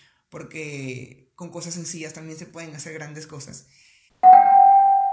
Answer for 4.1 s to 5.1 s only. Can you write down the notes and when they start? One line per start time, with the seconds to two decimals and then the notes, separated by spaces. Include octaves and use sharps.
4.23 F#5
4.33 G5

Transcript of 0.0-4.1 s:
porque con cosas sencillas también se pueden hacer grandes cosas.